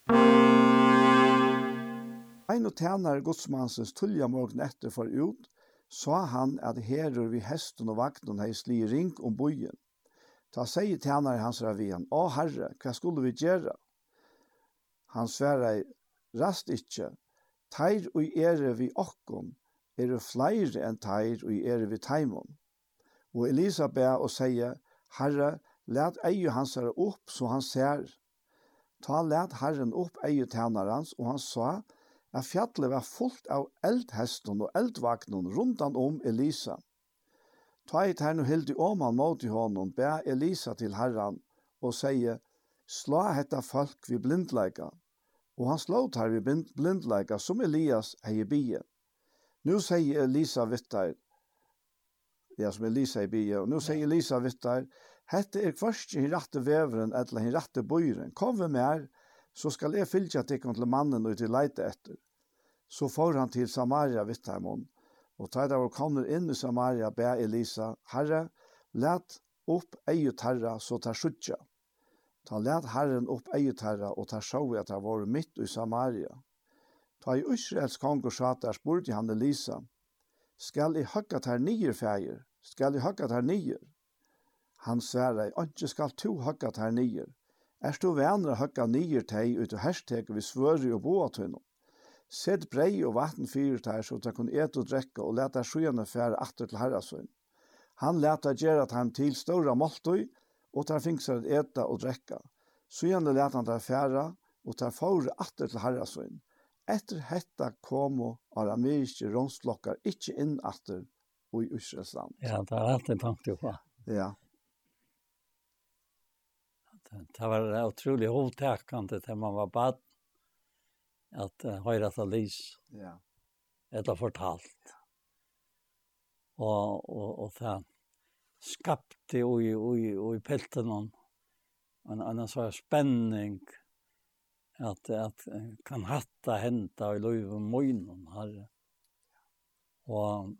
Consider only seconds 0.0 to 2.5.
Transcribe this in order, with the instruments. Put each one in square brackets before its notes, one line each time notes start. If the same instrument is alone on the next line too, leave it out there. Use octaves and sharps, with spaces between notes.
[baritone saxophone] C3 [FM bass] A#3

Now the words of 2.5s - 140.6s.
han och tjänare godsmansens tullja morgen etter för ut, sa han at herur vi hästen och vagnen hei sli ring om bojen. Ta seg sier til henne hans ravian. «Å herre, hva skulle vi gjøre?» Han sverar rast ikkje, «Teir og ere vi okkom, er det flere enn teir og ere vi teimon?» Og Elisa ber og sier, «Herre, let eie hans herre opp, så han ser.» Ta let herren opp eie tænare hans, og han sa, at fjallet var fullt av eldhesten og eldvagnen rundan om Elisa. Ta i tern og hildi åman mot i hånden, bæ Elisa til herran, og seie, slå hetta folk vi blindleika. Og han slå her vi blindleika, som Elias hei bie. Nu sier Elisa vittar, ja, som Elisa i bie, og nå sier Elisa vittar, hette er kvarski i rette veveren, etla hin rette bøyren, kom vi mer, så skal jeg fylja tikkum til mannen og til leite etter. Så får han til Samaria vittar mon, Og tar det var kommer inn i Samaria, be Elisa, Herre, let opp eget herre, så tar suttja. Ta let Herren opp eget herre, og tar sjå at det var mitt i Samaria. Ta i Israels kong og satar spurte han Elisa, skal jeg hakka ter nyer feir? skal jeg hakka ter nyer. Han sværa, ikke skal to hakka ter nyer. Er du venner hakka nyer teg ut og hersteg vi svører og boat henne. Sett brei og vatten fyrir tær så tær kun et og drekka og leta sjøyane fære atter til herrasøyn. Han leta gjerra at til stora måltøy, og tær fingsar at eta og drekka. Sjøyane leta han tær færa, og tær fåre atter til herrasøyn. Etter hetta kom og arameiske rånslokkar ikkje inn atter og i Israels land. Ja, det er alltid tankt jo på. Ja. Det, det var utrolig hovedtakende til man var bad, at uh, høyre til lys. Ja. Etter fortalt. Og, og, og det skapte i, i, i pelten en, en sånn spenning at, at kan hatta henta i løyve møgnen her. Og,